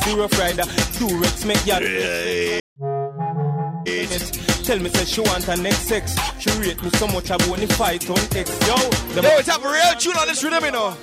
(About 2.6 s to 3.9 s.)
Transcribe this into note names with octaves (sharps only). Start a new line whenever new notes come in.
C#3
E3
D3
E3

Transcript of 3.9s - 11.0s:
Tell me say she want her next sex. She rate me so much I won't fight on X. Yo, them Yo, it's have a real tune on this rhythm, you know.